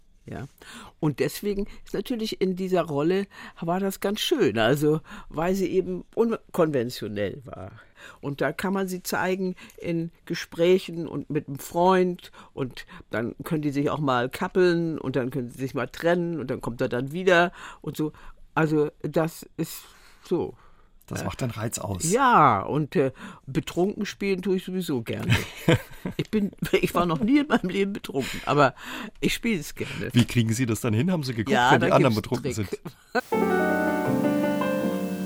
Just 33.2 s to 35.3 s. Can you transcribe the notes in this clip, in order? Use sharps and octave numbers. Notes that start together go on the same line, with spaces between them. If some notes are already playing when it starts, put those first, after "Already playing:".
F#2 F#3 A3 C4 A4
G4
F#4
D#4
D4
D4
G2 D3 A3 C4
D4
D4
C5
G2 F#3 A#3